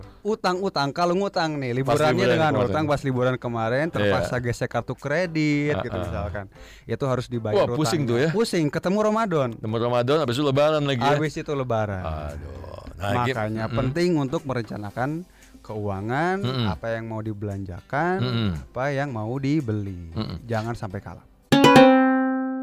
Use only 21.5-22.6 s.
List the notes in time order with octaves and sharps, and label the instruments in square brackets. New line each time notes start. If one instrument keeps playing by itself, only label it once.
[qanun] C#4
B4
C4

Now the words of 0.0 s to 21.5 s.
utang-utang. Kalau ngutang nih, liburannya liburan dengan kemarin. utang pas liburan kemarin terpaksa Iya. gesek kartu kredit gitu Ah, ah. misalkan. Itu harus dibayar Wah, pusing tuh ya. Pusing, ketemu Ramadan. Temu Ramadan habis itu lebaran lagi ya. Habis itu lebaran. Aduh. Nah, Makanya Mm-mm. penting untuk merencanakan keuangan, Mm-mm. apa yang mau dibelanjakan, Mm-mm. apa yang mau dibeli. Mm-mm. Jangan sampai kalah.